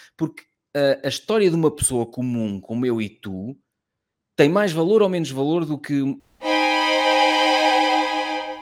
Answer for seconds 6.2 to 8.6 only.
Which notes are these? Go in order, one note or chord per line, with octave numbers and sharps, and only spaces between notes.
D#4 C5 G5 G#5 B5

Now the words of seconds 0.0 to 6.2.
porque a, a história de uma pessoa comum como eu e tu tem mais valor ou menos valor do que